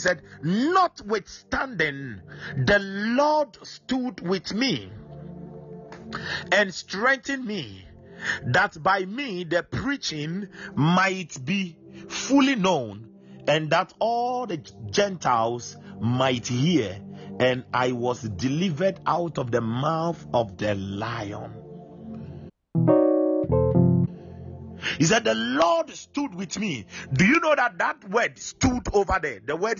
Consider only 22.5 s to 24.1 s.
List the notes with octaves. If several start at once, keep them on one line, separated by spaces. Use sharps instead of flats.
B2 E3
D#4 F#4 C#5 D5
E2 B2 A4 C5
G2 C3 F3